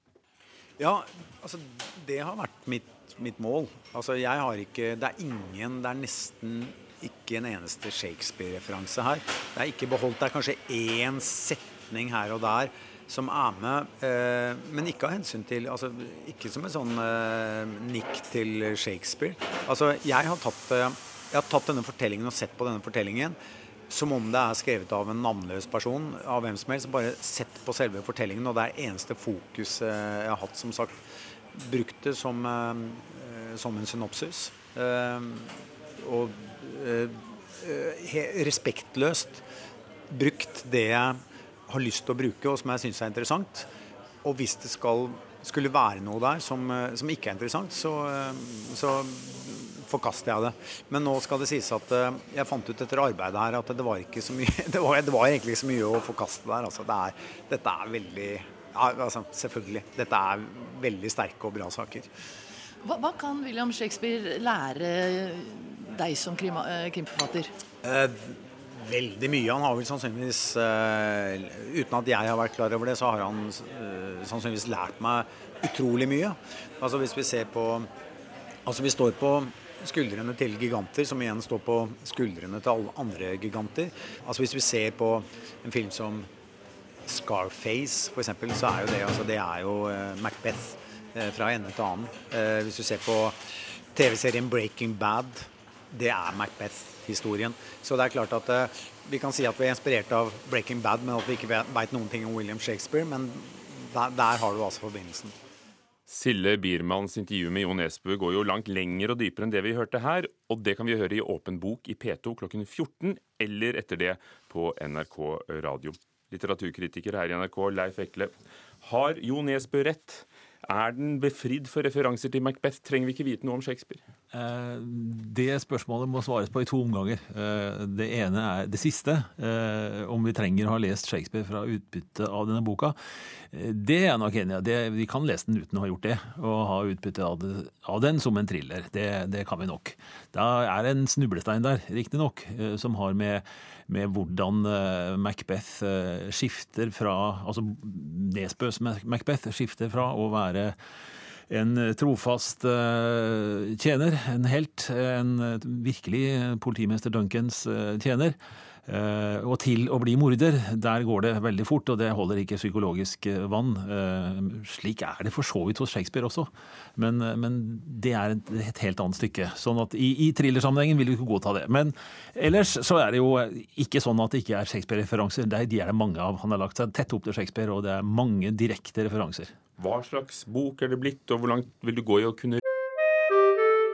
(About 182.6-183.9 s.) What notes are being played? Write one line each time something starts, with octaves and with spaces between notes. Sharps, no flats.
C5
D#5
G4
A4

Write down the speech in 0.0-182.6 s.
Ja, altså det har vært mitt, mitt, mål. Altså jeg har ikke Det er ingen Det er nesten ikke en eneste Shakespeare-referanse her. Det er ikke beholdt. Det er kanskje én setning her og der som er med, eh, men ikke av hensyn til altså, Ikke som en sånn eh, nikk til Shakespeare. Altså, jeg har, tatt, eh, jeg har tatt denne fortellingen og sett på denne fortellingen som om det er skrevet av en navnløs person. av hvem som helst, Bare sett på selve fortellingen, og det er eneste fokus eh, jeg har hatt. Som sagt, brukt det som, eh, som en synopsis. Eh, og respektløst brukt det jeg har lyst til å bruke, og som jeg syns er interessant. Og hvis det skal, skulle være noe der som, som ikke er interessant, så, så forkaster jeg det. Men nå skal det sies at uh, jeg fant ut etter arbeidet her at det var ikke så mye Det var, det var egentlig ikke så mye å forkaste der. Altså, det er, dette er veldig ja, altså, Selvfølgelig. Dette er veldig sterke og bra saker. Hva, hva kan William Shakespeare lære deg som krim, uh, krimforfatter? Eh, veldig mye. Han har vel sannsynligvis Uten at jeg har vært klar over det, så har han sannsynligvis lært meg utrolig mye. Altså Hvis vi ser på Altså Vi står på skuldrene til giganter, som igjen står på skuldrene til alle andre giganter. Altså Hvis vi ser på en film som Scarface, f.eks., så er jo det, altså, det er jo uh, Macbeth uh, fra ende til annen. Uh, hvis du ser på TV-serien Breaking Bad, det er Macbeth-historien. Så det er klart at vi kan si at vi er inspirert av Breaking Bad, men at vi ikke veit noen ting om William Shakespeare. Men der, der har du altså forbindelsen. Sille Biermanns intervju med Jo Nesbø går jo langt lenger og dypere enn det vi hørte her, og det kan vi høre i Åpen bok i P2 klokken 14, eller etter det på NRK Radio. Litteraturkritiker her i NRK, Leif Ekle. Har Jo Nesbø rett? Er den befridd for referanser til Macbeth? Trenger vi ikke vite noe om Shakespeare? Eh, det spørsmålet må svares på i to omganger. Eh, det ene er det siste, eh, om vi trenger å ha lest Shakespeare fra utbytte av denne boka. Det er jeg nok enig i. Vi kan lese den uten å ha gjort det, og ha utbytte av, den som en thriller. Det, det, kan vi nok. Da er det en snublestein der, riktignok, som har med, med hvordan Macbeth skifter fra Altså Macbeth skifter fra å være en trofast uh, tjener, en helt, en virkelig politimester Duncans tjener. Uh, og til å bli morder, der går det veldig fort, og det holder ikke psykologisk vann. slik er det for så vidt hos Shakespeare også, men, men det er et, et, helt annet stykke. Sånn at I, i thrillersammenhengen vil vi ikke godta det. Men ellers så er det jo ikke sånn at det ikke er Shakespeare-referanser. De er det mange av. Han har lagt seg tett opp til Shakespeare, og det er mange direkte referanser. Hva slags bok er det blitt, og hvor langt vil du gå i å kunne